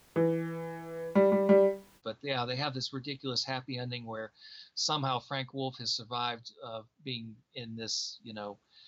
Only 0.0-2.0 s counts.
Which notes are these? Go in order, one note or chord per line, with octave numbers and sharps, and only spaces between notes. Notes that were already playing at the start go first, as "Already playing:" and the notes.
E3
G3
G3
G3